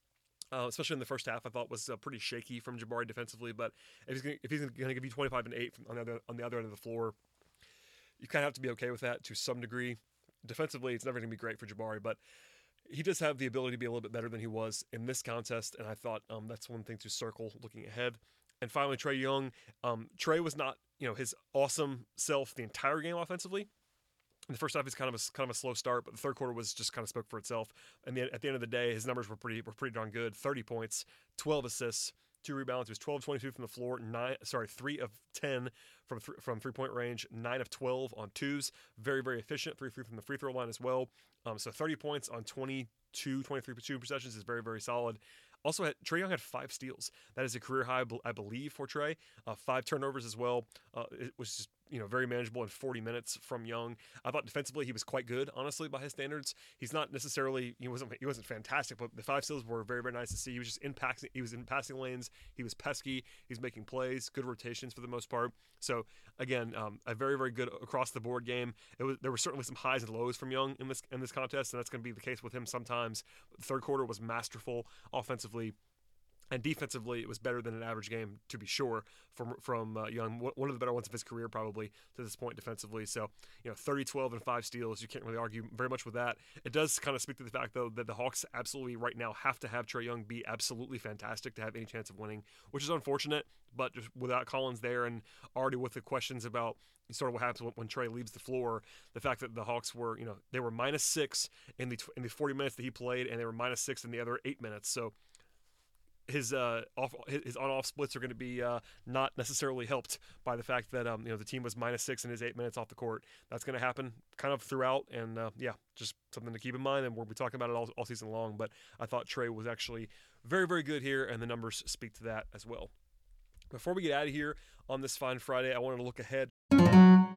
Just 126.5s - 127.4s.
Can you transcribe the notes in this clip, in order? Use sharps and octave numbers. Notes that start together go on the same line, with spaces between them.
C#4
F3
A#2
F#3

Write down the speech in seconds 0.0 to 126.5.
Uh, especially in the first half, I thought was uh, pretty shaky from Jabari defensively. But if he's going to give you 25 and 8 on the other on the other end of the floor, you kind of have to be okay with that to some degree defensively, it's never going to be great for Jabari, but he does have the ability to be a little bit better than he was in this contest, and I thought um, that's one thing to circle looking ahead. And finally, Trae Young. Um, Trae was not, you know, his awesome self the entire game offensively. In the first half, he's kind of a kind of a slow start, but the third quarter was just kind of spoke for itself. And the, at the end of the day, his numbers were pretty were pretty darn good. Thirty points, twelve assists, two rebounds. He was 12 22 from the floor, nine sorry, three of 10 from th- from three point range, nine of 12 on twos. Very very efficient. Three free from the free throw line as well. Um, so 30 points on 22, 23 shooting possessions is very very solid. Also, had, Trae Young had five steals. That is a career high, I believe, for Trae. Uh, five turnovers as well. Uh, it was just you know very manageable in 40 minutes from Young. I thought defensively he was quite good, honestly, by his standards. He's not necessarily he wasn't he wasn't fantastic, but the five steals were very very nice to see. He was just in passing he was in passing lanes. He was pesky. He was making plays, good rotations for the most part. So again, um, a very very good across the board game. It was there were certainly some highs and lows from Young in this in this contest, and that's going to be the case with him sometimes. The third quarter was masterful offensively and defensively, it was better than an average game, to be sure, from from uh, Young. One of the better ones of his career, probably to this point defensively. So, you know, 30, 12, and five steals. You can't really argue very much with that. It does kind of speak to the fact, though, that the Hawks absolutely right now have to have Trae Young be absolutely fantastic to have any chance of winning, which is unfortunate. But just without Collins there, and already with the questions about sort of what happens when, when Trae leaves the floor, the fact that the Hawks were, you know, they were minus six in the in the 40 minutes that he played, and they were minus six in the other eight minutes. So his uh off his on off splits are going to be uh, not necessarily helped by the fact that um you know the team was minus six in his eight minutes off the court. That's going to happen kind of throughout, and uh, yeah, just something to keep in mind. And we'll be talking about it all, all season long. But I thought Trae was actually very very good here, and the numbers speak to that as well. Before we get out of here on this fine Friday, I wanted to look ahead